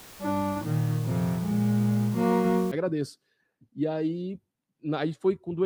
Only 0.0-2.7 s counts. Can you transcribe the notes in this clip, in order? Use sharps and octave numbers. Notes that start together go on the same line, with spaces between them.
G2 D4
A#2 D#3
F2 C3
A#2 G#3
F#3 A#3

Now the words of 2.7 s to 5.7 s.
agradeço. E aí, aí foi quando o